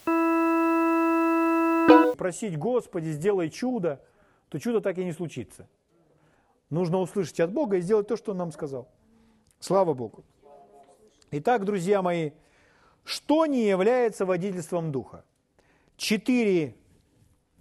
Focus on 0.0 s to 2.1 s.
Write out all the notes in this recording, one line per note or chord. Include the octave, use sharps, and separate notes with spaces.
E4
D#4 B4 F#5